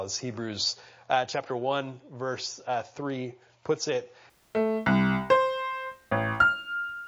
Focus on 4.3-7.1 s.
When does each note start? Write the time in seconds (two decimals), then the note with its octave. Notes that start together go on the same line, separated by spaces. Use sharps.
4.55 A3
4.86 C2
5.30 C5
6.11 A1
6.40 F6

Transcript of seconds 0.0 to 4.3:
As Hebrews uh, chapter 1 verse uh, 3 puts it,